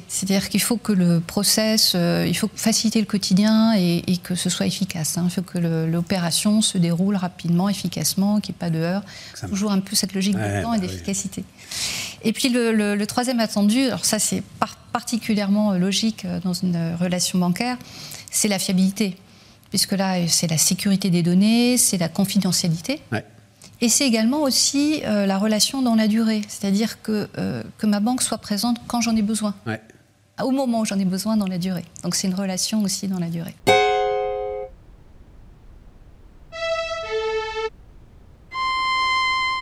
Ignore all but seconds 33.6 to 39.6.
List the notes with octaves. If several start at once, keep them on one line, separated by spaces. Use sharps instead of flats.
G#4 C5 F#5
E5
A4
C6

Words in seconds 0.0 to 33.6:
C'est-à-dire qu'il faut que le process, euh, il faut faciliter le quotidien et, que ce soit efficace. Hein. Il faut que l'opération se déroule rapidement, efficacement, qu'il n'y ait pas de heurts. Toujours un peu cette logique de temps et bah d'efficacité. Et puis le, troisième attendu, alors ça c'est particulièrement logique euh, dans une relation bancaire, c'est la fiabilité. Puisque là, c'est la sécurité des données, c'est la confidentialité. Et c'est également aussi euh, la relation dans la durée, c'est-à-dire que, euh, que ma banque soit présente quand j'en ai besoin. Au moment où j'en ai besoin dans la durée. Donc c'est une relation aussi dans la durée.